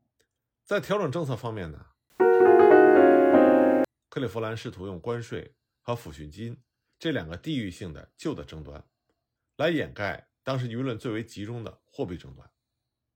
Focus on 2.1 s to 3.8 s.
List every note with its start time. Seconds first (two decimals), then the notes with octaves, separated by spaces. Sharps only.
2.20 F#4 A#4
2.40 F#4
2.45 F4 G#4
2.59 G#4
2.70 D#4 F#4
2.95 C#4 F4
3.33 C4 D#4